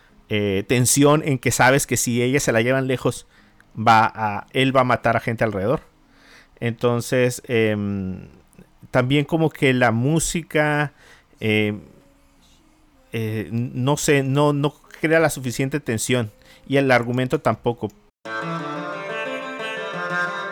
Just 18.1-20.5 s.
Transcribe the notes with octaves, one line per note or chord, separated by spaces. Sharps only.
A2
E3
D3
F3
G3
A3
C4
C4
A3
G3
F3
F3
G3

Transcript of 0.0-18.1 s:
eh, tensión en que sabes que si ellas se la llevan lejos. va a, él va a matar a gente alrededor. Entonces, em, también como que la música, em, eh, no sé, no, no crea la suficiente tensión y el argumento tampoco,